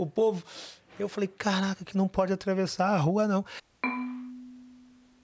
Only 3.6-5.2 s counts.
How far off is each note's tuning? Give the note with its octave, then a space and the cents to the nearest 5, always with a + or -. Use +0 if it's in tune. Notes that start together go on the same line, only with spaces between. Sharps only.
B3 +25